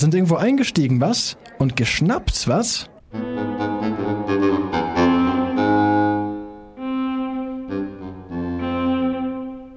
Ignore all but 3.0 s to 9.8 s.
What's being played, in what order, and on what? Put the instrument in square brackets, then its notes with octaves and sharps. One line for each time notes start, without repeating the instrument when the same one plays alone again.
[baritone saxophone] A2 [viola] B3
[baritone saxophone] G#2
G#2
A2
G2
G#2
G2
G2
F#2
E2
[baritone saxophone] F2 [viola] C4
[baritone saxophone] F#2
G#2
[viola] C4
[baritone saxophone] G2
F#2
F2
[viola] C4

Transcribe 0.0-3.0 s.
Sind irgendwo eingestiegen, was? Und geschnappt, was?